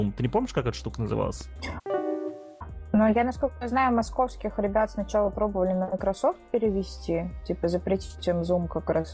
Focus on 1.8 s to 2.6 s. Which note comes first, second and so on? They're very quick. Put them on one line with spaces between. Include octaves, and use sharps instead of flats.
G4 D5 F#4 D#4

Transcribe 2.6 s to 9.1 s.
Ну, я, насколько знаю, московских ребят сначала пробовали на Microsoft перевести, типа запретить им Zoom как раз